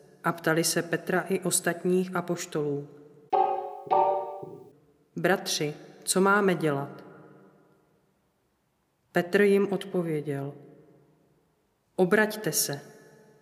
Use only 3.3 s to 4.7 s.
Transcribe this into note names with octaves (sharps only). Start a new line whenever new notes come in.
F#4 G#4 C#5 G5
F#4 G4 A4 A#4 D5